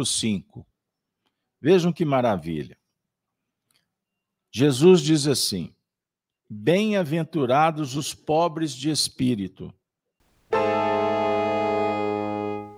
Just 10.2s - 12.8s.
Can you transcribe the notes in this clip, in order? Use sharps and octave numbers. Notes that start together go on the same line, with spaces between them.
G#2 A3 G#4 A4 C5 A5